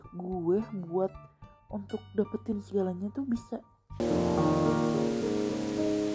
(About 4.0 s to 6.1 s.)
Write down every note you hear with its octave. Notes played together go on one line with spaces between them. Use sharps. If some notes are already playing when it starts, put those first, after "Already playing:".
Already playing: D#2 A#2
F1
D#3
A#3
C#3
G#2 A#3
C#3
D#4